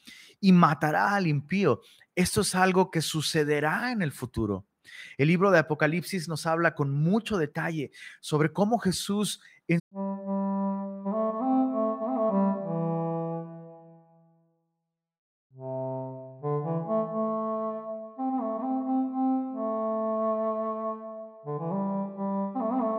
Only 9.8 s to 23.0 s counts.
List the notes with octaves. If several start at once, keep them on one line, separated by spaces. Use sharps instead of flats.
G3
G3
G3
A3
A3
C4
A3
A3
C4
A3
G3
E3
C3
D3
E3
A3
A3
C4
C4
A3
A3
C4
C4
C4
A3
D3
E3
G3
G3
C4
A3
C4
A3